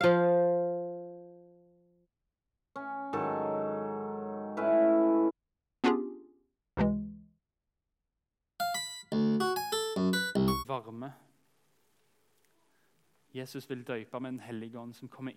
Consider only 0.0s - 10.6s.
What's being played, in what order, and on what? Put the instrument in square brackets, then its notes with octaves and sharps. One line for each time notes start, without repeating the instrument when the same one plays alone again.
[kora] F3 F5
[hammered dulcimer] C#4
G#2 D#3 F#3 A4
A2 C#4 E4 B4
[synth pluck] B3 C#4 D4 F4 G4 G#4
C#2 C3 E3 G#3
[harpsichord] F5
B5
D2
F#4
G#5
A4
F#2
B4
C2
C#6